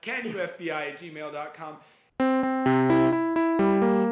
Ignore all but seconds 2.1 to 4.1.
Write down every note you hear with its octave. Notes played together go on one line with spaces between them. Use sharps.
C4
C4
C3
E4
E4
E4
G3
A#3